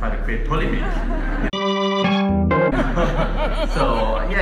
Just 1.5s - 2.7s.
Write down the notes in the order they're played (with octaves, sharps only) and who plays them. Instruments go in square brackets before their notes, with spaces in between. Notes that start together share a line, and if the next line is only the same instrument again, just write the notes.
[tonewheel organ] G3 B5 D6
[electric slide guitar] G3 [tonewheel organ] G#5 C#6
[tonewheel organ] E2
[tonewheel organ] D#3 F3 C#4 [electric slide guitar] C5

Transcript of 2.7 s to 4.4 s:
know? so yeah,